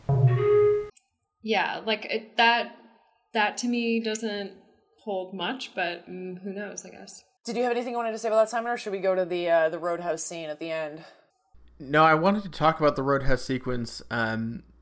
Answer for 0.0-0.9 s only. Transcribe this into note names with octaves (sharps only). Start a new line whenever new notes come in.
C#3
B2
F#4
A2 G#4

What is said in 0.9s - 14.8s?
yeah, like it, that that to me doesn't hold much, but mm, who knows? I guess. Did you have anything you wanted to say about that, Simon, or should we go to the uh, the roadhouse scene at the end? No, I wanted to talk about the roadhouse sequence. Um,